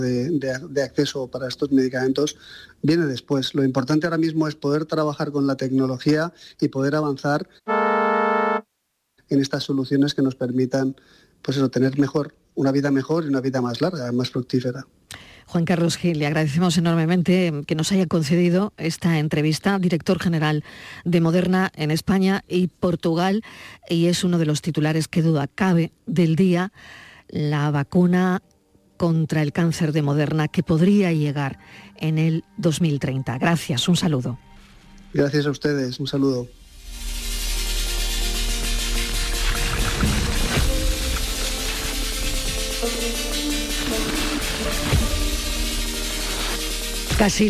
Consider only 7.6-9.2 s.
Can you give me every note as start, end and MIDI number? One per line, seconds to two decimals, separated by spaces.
7.68 8.57 56
7.68 8.57 58
7.68 8.57 69